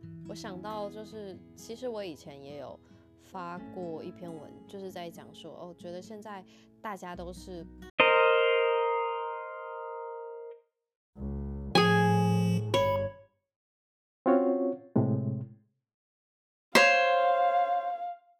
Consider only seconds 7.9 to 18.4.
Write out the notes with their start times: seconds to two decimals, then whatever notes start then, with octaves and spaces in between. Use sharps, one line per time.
8.00 A#4 C5 D#5
11.17 C#2
11.75 A2 F3 G#4 G#5
12.74 G1 C#5 B5
14.26 C4 C#4 F4 F#4 C#5
14.96 A2 C3 G#3
16.75 C5 C#5 F5